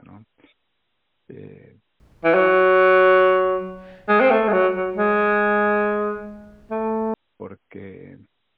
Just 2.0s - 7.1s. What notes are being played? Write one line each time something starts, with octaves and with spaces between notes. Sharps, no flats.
E3
F#3
G#3
C4
A3
G#3
F#3
F#3
G#3
A3